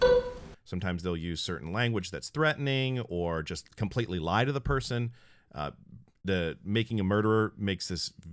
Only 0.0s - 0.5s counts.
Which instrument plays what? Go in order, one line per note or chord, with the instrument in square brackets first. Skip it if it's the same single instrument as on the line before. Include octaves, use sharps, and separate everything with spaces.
[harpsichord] B4